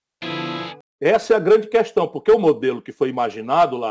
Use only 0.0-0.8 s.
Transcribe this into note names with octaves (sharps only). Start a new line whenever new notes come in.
D3 F3 B3 D4 E4 G#4